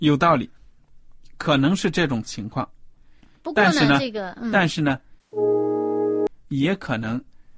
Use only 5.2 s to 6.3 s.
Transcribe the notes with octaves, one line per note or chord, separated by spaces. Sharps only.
A#2 A#3 D#4 G#4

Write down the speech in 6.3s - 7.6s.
也可能，